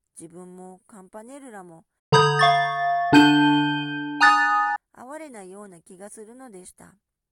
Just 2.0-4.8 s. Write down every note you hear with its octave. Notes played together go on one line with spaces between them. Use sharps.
D3 A#5 B5 D#6 G6 G#6
F5 C#6 A6
D3 D4 A5 G6 D#7 G7
G#5 A#5 D#6 F#6 A6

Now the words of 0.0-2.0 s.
自分もカンパネルラも